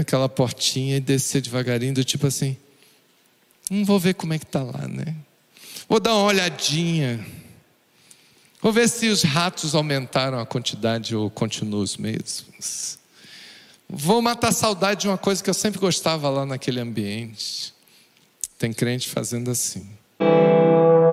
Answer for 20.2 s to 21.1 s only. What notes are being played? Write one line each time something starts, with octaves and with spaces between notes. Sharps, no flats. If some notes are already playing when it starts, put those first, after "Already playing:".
Already playing: D3 E3 G3 C4 E4